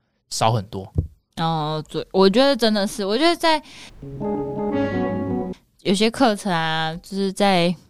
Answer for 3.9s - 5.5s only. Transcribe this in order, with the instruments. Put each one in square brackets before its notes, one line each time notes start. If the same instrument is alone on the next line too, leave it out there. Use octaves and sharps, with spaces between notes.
[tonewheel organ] C#3
G#3 D4 G#4
C#3
G#3 D4 G#4
[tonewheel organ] G#2 [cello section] C#4
[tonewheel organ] F#3 B3
G#2
F#3 B3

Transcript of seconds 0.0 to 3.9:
少很多。哦，对，我觉得真的是，我觉得在